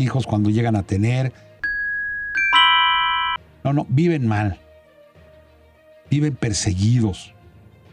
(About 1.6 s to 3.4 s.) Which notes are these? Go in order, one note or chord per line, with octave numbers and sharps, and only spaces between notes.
G#6
G6 D7
B5 C6 E6 B6 F#7 G7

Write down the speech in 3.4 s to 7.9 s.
No, no, viven mal. Viven perseguidos.